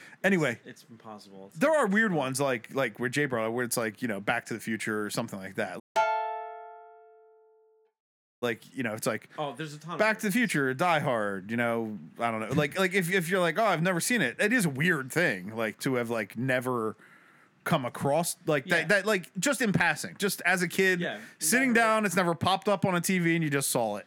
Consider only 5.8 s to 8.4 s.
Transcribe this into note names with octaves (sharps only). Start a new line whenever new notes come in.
A4 E5 F5 A5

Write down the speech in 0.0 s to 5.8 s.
Anyway, It's impossible. It's there are weird ones, like like where Jay brought, up, where it's like you know Back to the Future or something like that.